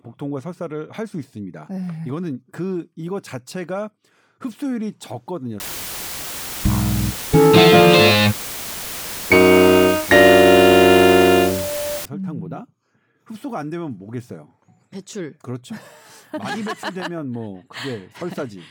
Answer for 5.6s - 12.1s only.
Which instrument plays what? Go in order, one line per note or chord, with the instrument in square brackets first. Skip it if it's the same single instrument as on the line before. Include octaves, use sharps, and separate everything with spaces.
[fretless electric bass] B1 G#2
[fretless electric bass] D#3 E3 [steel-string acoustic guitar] C#4 [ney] A4
[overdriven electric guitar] F3 [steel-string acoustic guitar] D4 E4 F#5
[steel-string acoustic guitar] A#3 F4 D5
[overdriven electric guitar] G#2 C5
[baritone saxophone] F#2 [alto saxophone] D#4 [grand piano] C#7
[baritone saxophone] F#2 [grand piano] D4 A#6 [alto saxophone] F4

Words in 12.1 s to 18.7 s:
설탕보다 흡수가 안 되면 뭐겠어요 배출. 그렇죠 많이 배출되면 뭐 그게 설사지